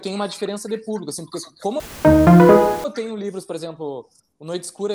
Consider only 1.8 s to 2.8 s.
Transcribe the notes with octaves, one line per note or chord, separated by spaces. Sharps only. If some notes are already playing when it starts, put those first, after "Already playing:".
D#2 D#3 D#4
F3 F4
B4
G#3 G#4